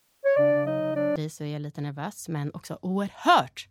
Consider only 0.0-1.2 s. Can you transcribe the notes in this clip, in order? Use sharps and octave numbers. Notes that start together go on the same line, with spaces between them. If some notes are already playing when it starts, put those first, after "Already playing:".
C#5
C#3 D4 D5
C#3
F#3 D#4 D#5
C#3
F#3 D4 D5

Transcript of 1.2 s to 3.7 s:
dig så är jag lite nervös, men också oerhört